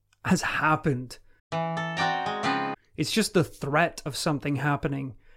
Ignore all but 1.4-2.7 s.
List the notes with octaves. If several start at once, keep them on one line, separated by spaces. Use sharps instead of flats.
E3
A4
C4 F#4 D5 G5 A#5
G#3
C#3 F3 C4 D#4 F4 B4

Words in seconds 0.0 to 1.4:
has happened.